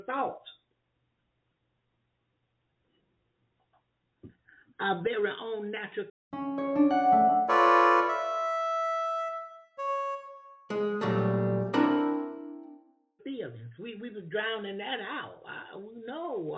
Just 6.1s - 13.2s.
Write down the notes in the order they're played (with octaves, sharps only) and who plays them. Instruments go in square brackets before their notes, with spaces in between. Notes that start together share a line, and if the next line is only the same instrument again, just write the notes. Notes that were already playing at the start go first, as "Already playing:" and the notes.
[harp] C#4
C#5
D4
F#5
A3
[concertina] F4 A4 B4 C#5 D5
E5
C#5
[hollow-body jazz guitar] G#3
A#2 F#3 G3 A3
C4 D4 E4 A#4 B5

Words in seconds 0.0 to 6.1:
thoughts. Our very own natural